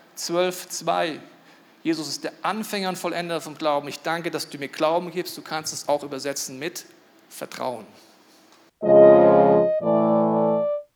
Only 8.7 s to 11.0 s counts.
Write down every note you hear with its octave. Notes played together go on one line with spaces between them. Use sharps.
F2 C#3 F3 G#3 D#5
D#5
A2 E3 A3 D5
D5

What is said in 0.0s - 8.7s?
12, 2. Jesus ist der Anfänger und Vollender vom Glauben. Ich danke, dass du mir Glauben gibst. Du kannst es auch übersetzen mit Vertrauen.